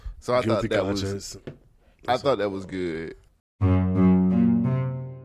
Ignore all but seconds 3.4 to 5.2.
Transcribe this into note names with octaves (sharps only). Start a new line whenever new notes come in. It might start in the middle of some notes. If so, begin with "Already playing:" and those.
F#2
F#2
A#2
C3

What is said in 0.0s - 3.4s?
So I Guilty thought that was, conscience. I thought that was good.